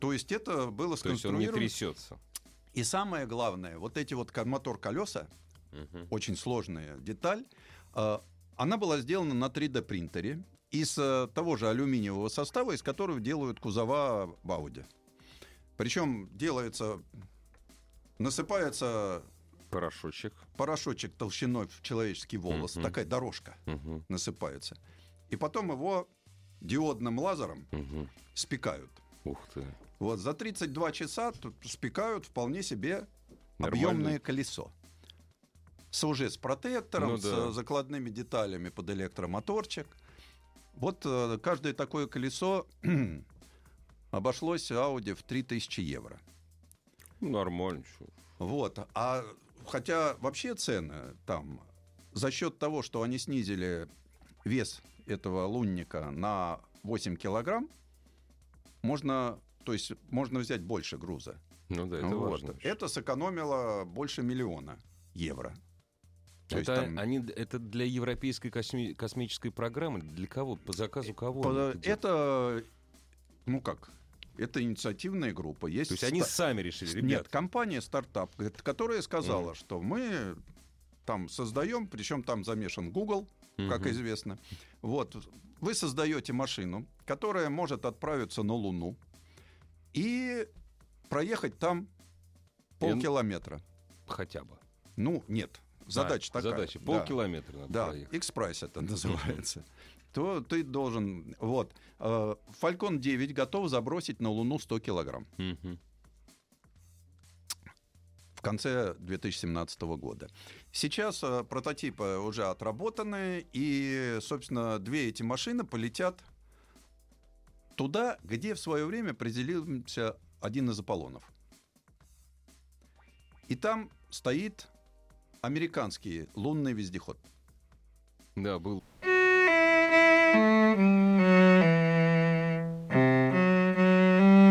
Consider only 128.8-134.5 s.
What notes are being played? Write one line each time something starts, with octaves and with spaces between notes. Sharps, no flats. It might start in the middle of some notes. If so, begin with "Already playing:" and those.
F#4
E4
E4
A3
G3
F#3
E3
C3
F#3
F#3
G3